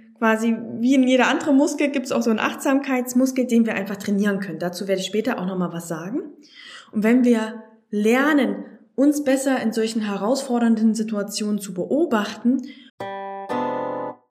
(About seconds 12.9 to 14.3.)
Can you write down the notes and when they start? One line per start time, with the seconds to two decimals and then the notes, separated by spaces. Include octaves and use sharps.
13.00 G3
13.49 F2 C3 G#3 B3 D4 A5